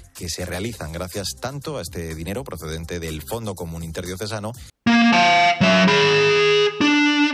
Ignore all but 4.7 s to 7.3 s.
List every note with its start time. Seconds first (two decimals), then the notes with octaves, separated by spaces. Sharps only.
4.87 A#3
5.13 F5 A5
5.61 F#3 E5
5.88 G#4 B5
6.81 D4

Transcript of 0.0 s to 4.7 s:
que se realizan gracias tanto a este dinero procedente del Fondo Común Interdiocesano